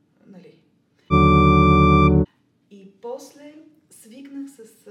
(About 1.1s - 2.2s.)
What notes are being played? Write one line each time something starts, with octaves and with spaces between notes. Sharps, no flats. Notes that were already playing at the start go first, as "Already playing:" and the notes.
Already playing: D#2 D3 F#3 D6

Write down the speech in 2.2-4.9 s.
И после свикнах с,